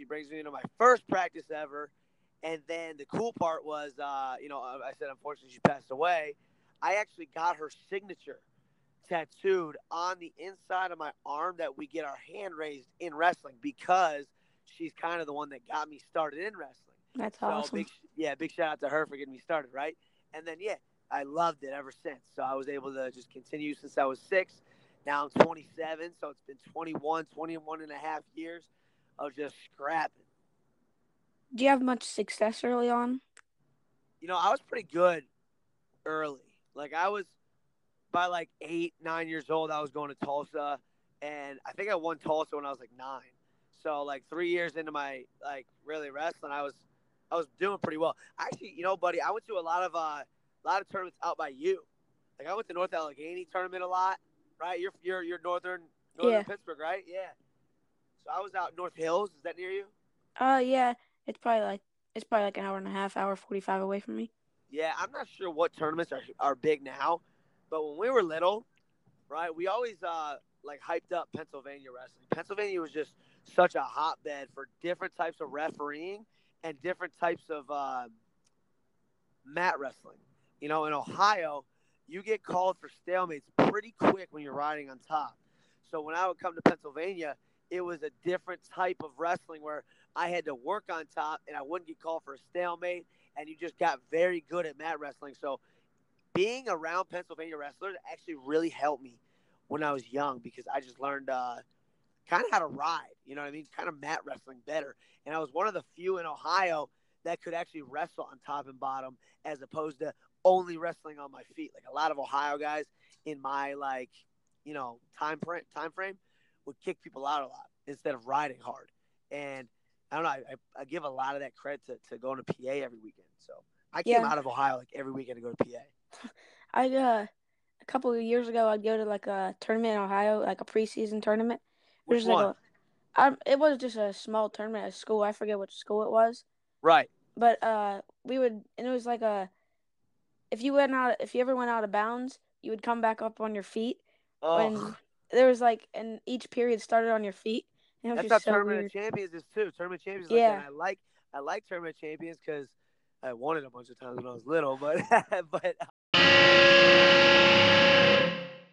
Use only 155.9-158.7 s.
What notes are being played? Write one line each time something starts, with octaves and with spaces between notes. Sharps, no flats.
F3 C#4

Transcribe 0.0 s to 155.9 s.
brings me into my first practice ever, and then the cool part was, uh, you know, I said unfortunately she passed away. I actually got her signature tattooed on the inside of my arm that we get our hand raised in wrestling because she's kind of the one that got me started in wrestling. That's So awesome. big, yeah, big shout out to her for getting me started, right? And then yeah, I loved it ever since. So I was able to just continue since I was six. Now I'm 27, so it's been 21, 21 and a half years of just scrapping. Do you have much success early on? You know, I was pretty good early. Like I was by like eight, nine years old, I was going to Tulsa, and I think I won Tulsa when I was like nine. So like three years into my like really wrestling, I was I was doing pretty well. Actually, you know, buddy, I went to a lot of uh, a lot of tournaments out by you. Like I went to North Allegheny tournament a lot, right? You're you're you're northern northern Yeah. Pittsburgh, right? Yeah. So I was out North Hills. Is that near you? Uh, yeah, it's probably like it's probably like an hour and a half, hour forty five away from me. Yeah, I'm not sure what tournaments are are big now, but when we were little, right, we always uh like hyped up Pennsylvania wrestling. Pennsylvania was just such a hotbed for different types of refereeing and different types of um, mat wrestling. You know, in Ohio, you get called for stalemates pretty quick when you're riding on top. So when I would come to Pennsylvania, it was a different type of wrestling where I had to work on top and I wouldn't get called for a stalemate and you just got very good at mat wrestling. So being around Pennsylvania wrestlers actually really helped me when I was young because I just learned uh, kind of how to ride. You know what I mean? Kind of mat wrestling better. And I was one of the few in Ohio that could actually wrestle on top and bottom as opposed to only wrestling on my feet. Like a lot of Ohio guys in my like, you know, time frame time frame would kick people out a lot instead of riding hard. And I don't know, I, I, I give a lot of that credit to, to going to PA every weekend. So I came Yeah. out of Ohio like every weekend to go to PA. I uh a couple of years ago I'd go to like a tournament in Ohio, like a preseason tournament. Which one? a, um, it was just a small tournament at school. I forget which school it was, Right. but uh, we would, and it was like a, if you went out, if you ever went out of bounds, you would come back up on your feet. Oh, When there was like, and each period started on your feet. That's how so Tournament weird. of Champions is too. Tournament of Champions, like Yeah. that. I like I like Tournament of Champions because I won it a bunch of times when I was little, but but